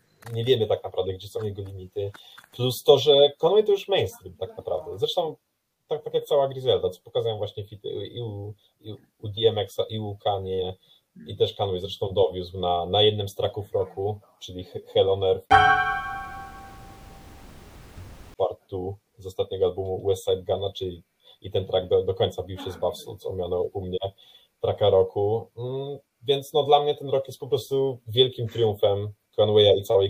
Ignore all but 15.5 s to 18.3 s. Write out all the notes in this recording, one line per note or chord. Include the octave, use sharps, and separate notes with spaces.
F#5 G5 C#6 E6 F#6 G6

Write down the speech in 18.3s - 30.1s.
Part 2 z ostatniego albumu West Side Gunna, czyli i ten track do, do końca bił się z Buffalo, co miano u mnie tracka roku. Mm, więc no dla mnie ten rok jest po prostu wielkim triumfem Conwaya i całej